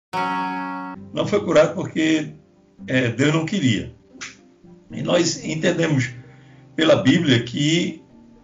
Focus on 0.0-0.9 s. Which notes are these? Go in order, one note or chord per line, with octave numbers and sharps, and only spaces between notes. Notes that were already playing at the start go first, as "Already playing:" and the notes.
F#3 C#4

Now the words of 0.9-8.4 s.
não foi curado porque é, Deus não queria. E nós entendemos pela Bíblia que